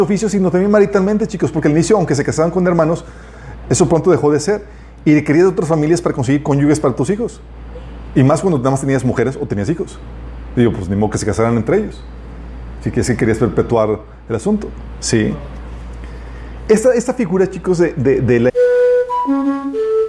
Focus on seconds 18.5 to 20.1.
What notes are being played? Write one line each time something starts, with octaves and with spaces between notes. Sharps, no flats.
B4
B5
C#4
C#4
A4